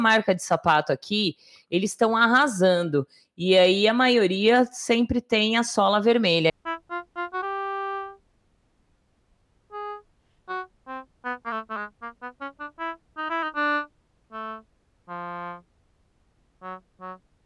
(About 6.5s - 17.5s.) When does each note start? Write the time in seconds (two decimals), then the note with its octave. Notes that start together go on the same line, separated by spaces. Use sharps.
6.66 E4
6.91 F4
7.17 F4
7.33 F#4
7.42 G4
9.72 G#4
10.49 F#4
10.88 C4
11.25 B3
11.46 A#3
11.52 A3
11.70 A3
11.77 G#3
12.02 A#3
12.22 B3
12.41 C#4
12.60 D4
12.79 E4
13.18 D#4
13.30 E4
13.43 D#4
13.56 D4
14.32 A3
15.09 F3
16.62 F#3
17.01 F#3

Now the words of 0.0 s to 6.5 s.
marca de sapato aqui, eles estão arrasando. E aí a maioria sempre tem a sola vermelha